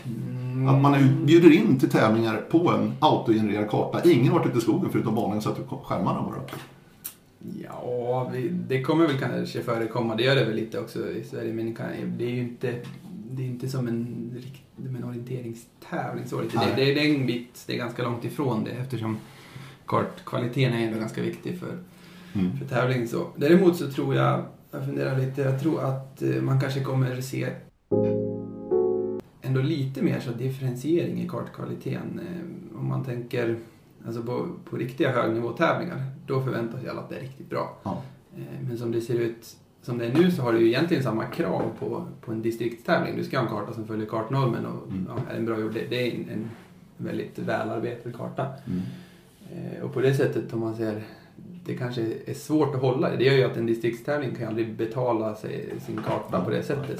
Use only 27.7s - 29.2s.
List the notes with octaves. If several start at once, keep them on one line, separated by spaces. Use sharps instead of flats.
A1 A2 F#3 A3 G#4 C5
F#4 A4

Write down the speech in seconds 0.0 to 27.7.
Mm. Att man bjuder in till tävlingar på en autogenererad karta. Ingen har varit ute i skogen förutom vanligen så att skärmarna bara. Ja, det kommer väl kanske förekomma. Det gör det väl lite också i Sverige. Men det är ju inte, det är inte som en, en orienteringstävling. Så lite. Det, det, det är en bit, det är ganska långt ifrån det eftersom kartkvaliteten är ändå ganska viktig för, Mm. för tävling. Så. Däremot så tror jag, jag funderar lite, jag tror att eh, man kanske kommer se